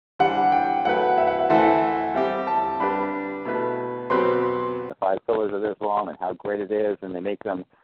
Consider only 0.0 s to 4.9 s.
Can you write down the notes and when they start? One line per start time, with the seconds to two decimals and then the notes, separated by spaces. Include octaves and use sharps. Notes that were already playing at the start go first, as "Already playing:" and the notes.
0.19 E3 G3 D4 G4 C5 F#5
0.52 G5
0.85 F#3 A3 E4 B4 F#5
1.18 E5
1.27 F#5
1.39 E5
1.49 E3 A3 E4 A4 C5 E5
1.58 F#5
1.67 E5
2.14 G3 C4 G4 E5
2.47 A5
2.80 G3 D4 G4 B4 B5
3.45 B2 A3 E4 B4
4.10 B2 F#3 C4 G4 B4 C6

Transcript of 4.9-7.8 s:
the five pillars of Islam and how great it is. And they make them